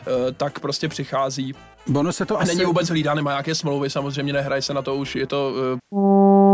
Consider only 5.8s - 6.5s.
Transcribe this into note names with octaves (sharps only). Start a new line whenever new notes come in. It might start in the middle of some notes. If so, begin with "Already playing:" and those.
G3